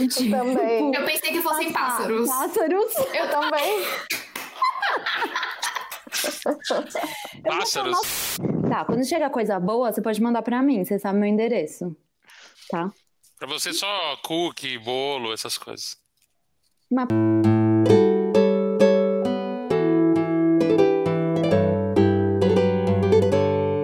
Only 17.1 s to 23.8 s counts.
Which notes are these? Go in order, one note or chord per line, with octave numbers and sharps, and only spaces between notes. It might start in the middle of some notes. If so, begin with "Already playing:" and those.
Already playing: A2
A2
B4
G3 F#4 A4
G3 A4 C#5
G3 A4 C#5
B3
E3 F#4 A4
E3
D4 B4
A4
G4 B4
E3
E5
D5
G2 A4 C#5
G2 E4 G4
F#3 B4
A4
G4 B4
G2
G4
A4
B4
D3 A4 C#5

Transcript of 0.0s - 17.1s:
tipo. também. Eu pensei que fossem pássaros. Pássaros. Eu também. Pássaros. Tá, quando chega coisa boa, você pode mandar pra mim. Você sabe meu endereço. Tá? Pra você só cookie, bolo, essas coisas. Mas